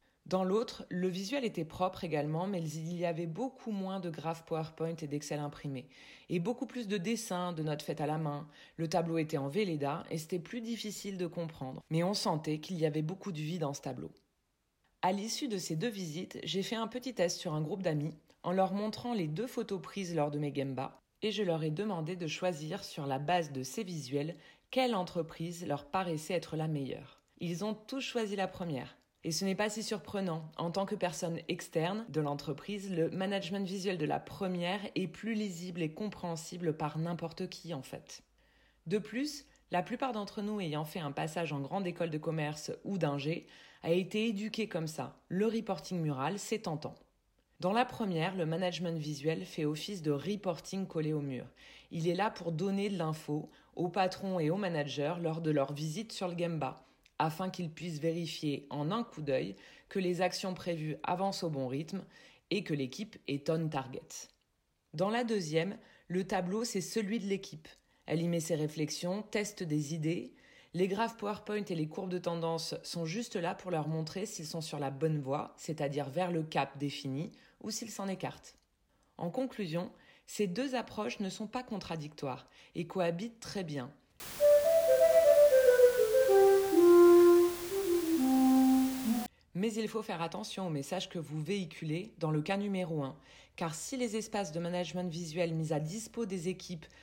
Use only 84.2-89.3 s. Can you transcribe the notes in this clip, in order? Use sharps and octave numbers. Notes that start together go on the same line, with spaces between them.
D5
E5
C5
E5
E5
D5
D5
C5
B4
B4
A4
C5
G4
E4
F4
G4
F4
E4
C4
A3
B3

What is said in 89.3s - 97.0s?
Mais il faut faire attention aux messages que vous véhiculez dans le cas numéro 1, car si les espaces de management visuel mis à dispo des équipes